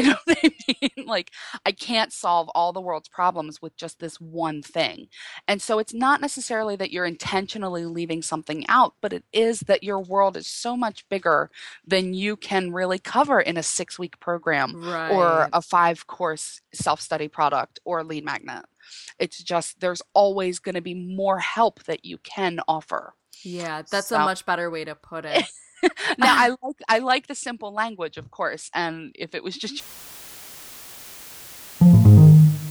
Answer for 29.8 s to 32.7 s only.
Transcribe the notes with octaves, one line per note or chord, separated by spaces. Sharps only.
F3
A2
G#2
D#3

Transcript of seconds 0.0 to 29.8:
You know what I mean? like, I can't solve all the world's problems with just this one thing. And so it's not necessarily that you're intentionally leaving something out, but it is that your world is so much bigger than you can really cover in a six week program right. or a five course self study product or lead magnet. It's just there's always going to be more help that you can offer. Yeah, that's so. a much better way to put it. now I like I like the simple language, of course, and if it was just